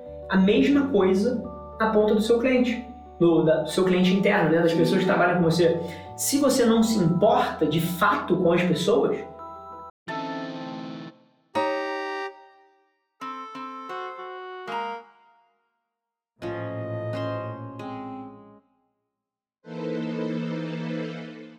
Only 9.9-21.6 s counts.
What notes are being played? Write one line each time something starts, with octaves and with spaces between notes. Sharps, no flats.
E3 C4 C#4 D#4 A4 E5 A5
A3
D#4 G4 C#5 A#5
C4 A4
C4
F#4 C5
F#4
G#3 A#3 A#5
A1 A#2 F3 C#4 D#5
C#4 C5 C6
G#3 C4
E3 A#3 D#4 A4 B4 C5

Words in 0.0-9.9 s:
A mesma coisa na ponta do seu cliente do, da, do seu cliente interno, né, das pessoas que trabalham com você. Se você não se importa de fato com as pessoas,